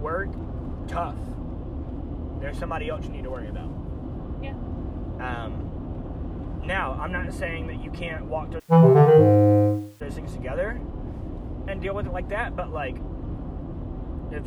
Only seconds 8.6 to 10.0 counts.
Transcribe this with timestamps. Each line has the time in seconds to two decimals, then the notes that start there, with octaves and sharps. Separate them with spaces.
8.71 E3
8.83 C3
8.95 D3
9.06 D#3
9.18 G#2